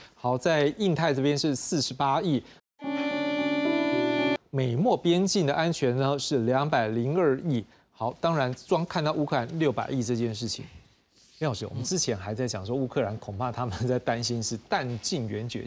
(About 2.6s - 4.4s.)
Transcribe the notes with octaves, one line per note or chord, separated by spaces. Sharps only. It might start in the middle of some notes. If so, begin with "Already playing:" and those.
C#4 D4
C#4
C#4
E4
B2
C#4